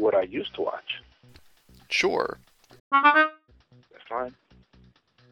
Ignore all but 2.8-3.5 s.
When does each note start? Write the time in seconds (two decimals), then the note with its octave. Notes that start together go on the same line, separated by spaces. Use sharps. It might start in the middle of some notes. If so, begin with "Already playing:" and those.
2.93 C#4
3.04 D4
3.15 D#4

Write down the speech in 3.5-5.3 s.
That's fine.